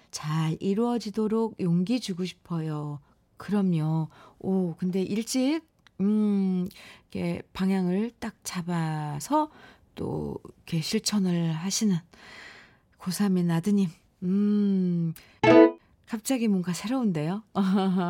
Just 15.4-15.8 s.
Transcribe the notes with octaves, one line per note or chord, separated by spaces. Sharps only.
B3 E4 A4